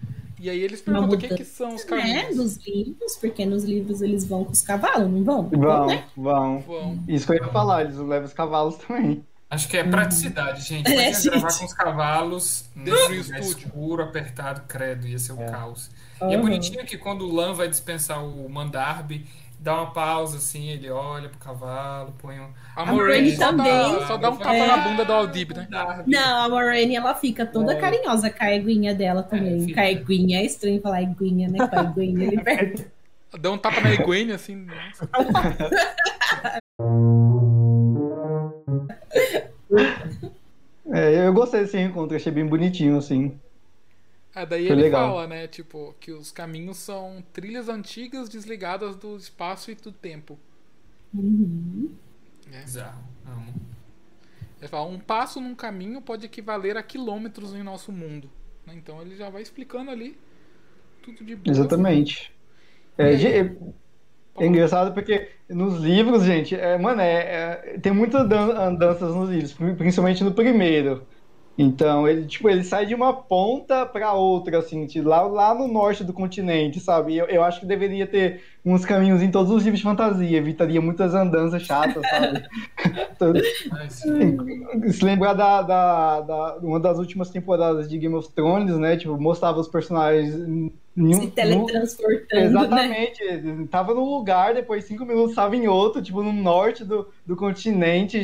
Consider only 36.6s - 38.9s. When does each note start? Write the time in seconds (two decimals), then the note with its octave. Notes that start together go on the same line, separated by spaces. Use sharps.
36.79 A#2
37.29 B2
37.37 A#2
37.95 D3
38.10 D#3
38.24 D#3
38.67 C#3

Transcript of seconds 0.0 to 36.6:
E aí eles perguntam o que, que são os caminhos. Né, dos livros, porque nos livros eles vão com os cavalos, não vão? Vão, né? vão. Vão. Isso que eu ia falar, eles levam os cavalos também. Acho que é praticidade, gente. É, Imagina gravar gente. com os cavalos do lugar estúdio. escuro, apertado, credo, ia ser um É. caos. E é Aham. bonitinho que quando o Lan vai dispensar o Mandarby, dá uma pausa assim, ele olha pro cavalo, põe um. A Moraine Moraine só dá, também. só dá um tapa É. na bunda do Aldib, né? Não, a Moraine, ela fica toda É. carinhosa com a eguinha dela também. fica. com a eguinha, é estranho falar eguinha, né? Com a eguinha ali perto. Dá um tapa na Egwene, assim.